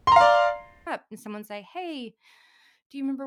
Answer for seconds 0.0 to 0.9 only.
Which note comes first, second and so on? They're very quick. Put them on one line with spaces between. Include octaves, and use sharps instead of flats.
C6 A#5 F5 D5